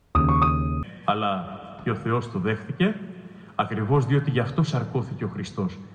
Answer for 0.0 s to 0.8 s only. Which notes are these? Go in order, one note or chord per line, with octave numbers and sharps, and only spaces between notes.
D#2 C#3 D#6
C#6
D#6